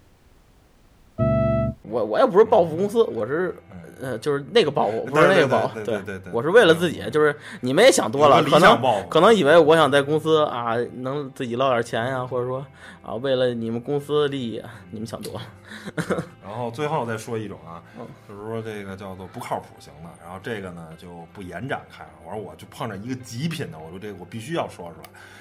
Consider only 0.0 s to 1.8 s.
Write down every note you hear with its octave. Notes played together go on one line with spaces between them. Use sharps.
C#2 A#2 E5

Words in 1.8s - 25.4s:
我我也不是报复公司，我是呃，就是那个报复，不是那个报复。对对对我是为了自己，就是你们也想多了，可能可能以为我想在公司啊能自己捞点钱呀，或者说啊为了你们公司的利益啊，你们想多了。然后最后再说一种啊嗯，就是说这个叫做不靠谱型的，然后这个呢就不延展开了。我说我就碰着一个极品的，我说这个我必须要说出来。